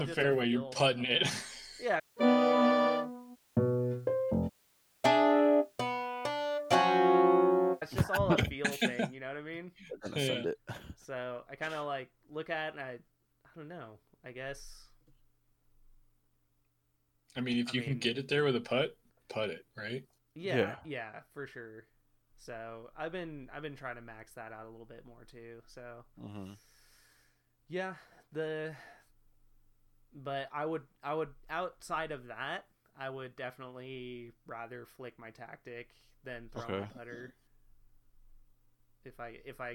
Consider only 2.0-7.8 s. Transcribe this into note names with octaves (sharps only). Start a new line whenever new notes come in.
D#3 B3 D5
B2
C5
F1
D4 G#4 E5
B3
D4
F3 F#3 C#4 F#4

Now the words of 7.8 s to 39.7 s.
it's just all a feel thing you know what i mean Yeah. so I kind of like look at it and I, I don't know. I guess I mean, if I you can get it there with a putt, putt it, right? yeah, Yeah. yeah, for sure. So I've been I've been trying to max that out a little bit more too. So hmm yeah, the but I would I would outside of that I would definitely rather flick my tactic than throw my putter. If I if I